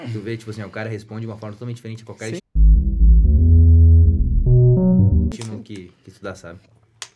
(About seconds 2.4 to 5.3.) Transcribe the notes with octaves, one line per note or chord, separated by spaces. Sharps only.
G#1
C2
A1
D2
E2
C2
E1
D#1
B2
F#3
G2
D#2